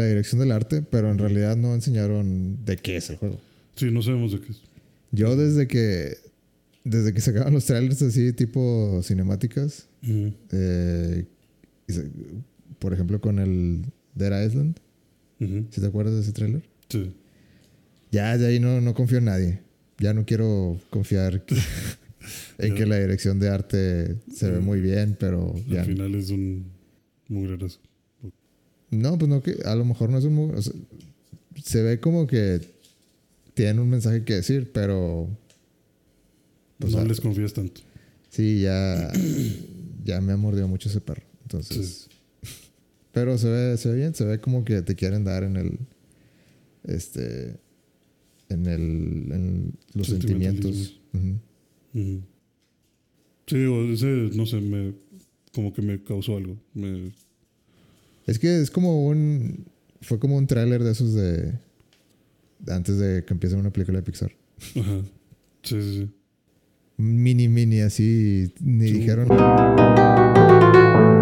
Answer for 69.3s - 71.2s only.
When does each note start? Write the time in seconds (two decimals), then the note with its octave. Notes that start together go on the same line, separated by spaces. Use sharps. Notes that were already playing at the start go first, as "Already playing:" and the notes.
Already playing: C2 A#2 G3 B3
69.38 D#4
69.58 E4
69.78 C2 A#2 G3 B3 D#4
69.97 G4
70.17 F#4
70.35 A2 E3 A3 G4
70.49 F#4
70.61 F4
70.74 F#4
70.94 A2 E3 A3